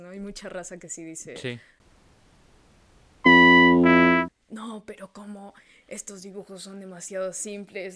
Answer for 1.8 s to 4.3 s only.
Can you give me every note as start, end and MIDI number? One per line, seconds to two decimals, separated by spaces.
3.25 4.26 41
3.25 3.75 83
3.84 4.21 64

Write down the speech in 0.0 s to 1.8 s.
¿no? Hay mucha raza que sí dice, sí